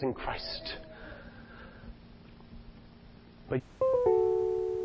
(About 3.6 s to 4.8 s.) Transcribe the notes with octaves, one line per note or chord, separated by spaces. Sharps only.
C5
B4
F#4 A4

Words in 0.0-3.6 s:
in Christ. But